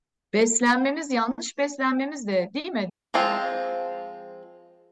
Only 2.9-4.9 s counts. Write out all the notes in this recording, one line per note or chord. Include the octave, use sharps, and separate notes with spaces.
F3 G#3 C4 F4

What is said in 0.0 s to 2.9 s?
Beslenmemiz, yanlış beslenmemiz de değil mi?